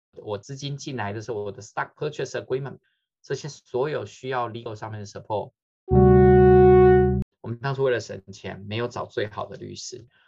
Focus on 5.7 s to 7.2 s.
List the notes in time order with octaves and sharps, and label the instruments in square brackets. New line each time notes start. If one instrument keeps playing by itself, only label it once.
[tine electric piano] D2 C3 G3 [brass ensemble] F#4